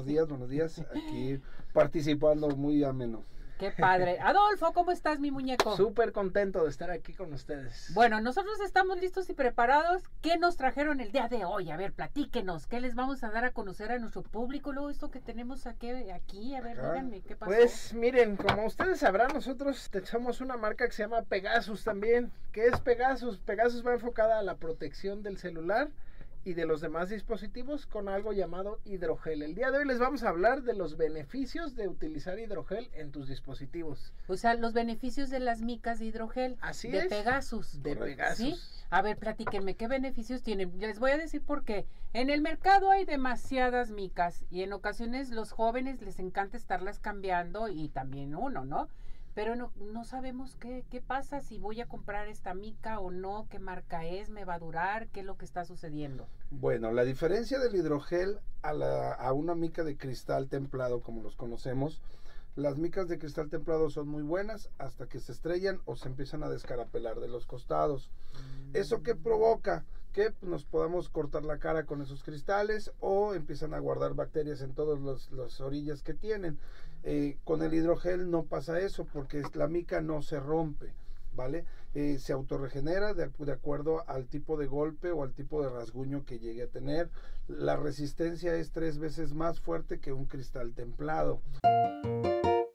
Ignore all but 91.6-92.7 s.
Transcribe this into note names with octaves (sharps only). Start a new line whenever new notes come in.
A#2 F5
D4
A#2
F4 D5
F4 A#4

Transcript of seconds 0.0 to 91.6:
días, buenos días. Aquí participando muy ameno. Qué padre. Adolfo, ¿cómo estás, mi muñeco? Súper contento de estar aquí con ustedes. Bueno, nosotros estamos listos y preparados. ¿Qué nos trajeron el día de hoy? A ver, platíquenos. ¿Qué les vamos a dar a conocer a nuestro público? Luego, esto que tenemos aquí, aquí a ver, díganme, ¿qué pasó? Pues miren, como ustedes sabrán, nosotros somos una marca que se llama Pegasus también. ¿Qué es Pegasus? Pegasus va enfocada a la protección del celular y de los demás dispositivos con algo llamado hidrogel. El día de hoy les vamos a hablar de los beneficios de utilizar hidrogel en tus dispositivos. O sea, los beneficios de las micas de hidrogel. Así de es. Pegasus. De Pegasus. ¿Sí? A ver, platíquenme, ¿qué beneficios tienen? Les voy a decir por qué. En el mercado hay demasiadas micas y en ocasiones los jóvenes les encanta estarlas cambiando y también uno, ¿no? Pero no, no sabemos qué, qué pasa, si voy a comprar esta mica o no, qué marca es, me va a durar, qué es lo que está sucediendo. Bueno, la diferencia del hidrogel a, la, a una mica de cristal templado, como los conocemos, las micas de cristal templado son muy buenas hasta que se estrellan o se empiezan a descarapelar de los costados. ¿Eso qué provoca? Que nos podamos cortar la cara con esos cristales o empiezan a guardar bacterias en todas las orillas que tienen. Eh, con el hidrogel no pasa eso porque la mica no se rompe. ¿Vale? Eh, se autorregenera de, de, acuerdo al tipo de golpe o al tipo de rasguño que llegue a tener. La resistencia es tres veces más fuerte que un cristal templado.